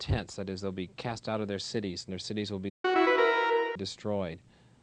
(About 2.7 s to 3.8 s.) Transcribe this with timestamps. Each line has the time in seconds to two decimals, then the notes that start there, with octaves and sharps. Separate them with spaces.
2.84 F#4
2.96 E4
3.07 B4
3.18 A#4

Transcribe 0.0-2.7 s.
tents that is they'll be cast out of their cities and their cities will be